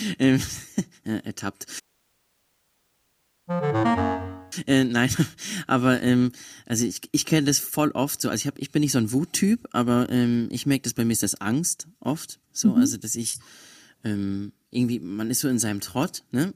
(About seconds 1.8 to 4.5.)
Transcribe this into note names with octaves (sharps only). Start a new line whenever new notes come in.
F3
D3
A2
A#3
F#2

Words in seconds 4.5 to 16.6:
Äh, nein, aber ähm, also ich, ich kenne das voll oft so. Also ich hab, ich bin nicht so ein Wuttyp, aber ähm, ich merke das bei mir ist das Angst oft. So, mhm. also dass ich ähm, irgendwie, man ist so in seinem Trott, ne?